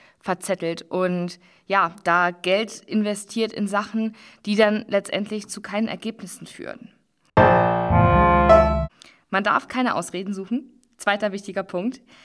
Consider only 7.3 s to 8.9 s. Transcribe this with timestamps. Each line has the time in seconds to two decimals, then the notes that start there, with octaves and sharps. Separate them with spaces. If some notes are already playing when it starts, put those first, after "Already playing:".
7.37 A#1 C5 A5
7.90 F1 E2 A2 F3
8.11 C#2 D#3 G#3
8.49 E5